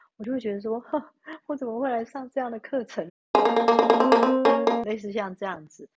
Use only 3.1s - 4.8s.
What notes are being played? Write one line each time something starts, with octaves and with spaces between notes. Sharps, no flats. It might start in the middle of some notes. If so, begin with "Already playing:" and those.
G#3
A#3
A#3
A#3
A#3
A#3
C4
A#3
C4
A#3 C#4
A#3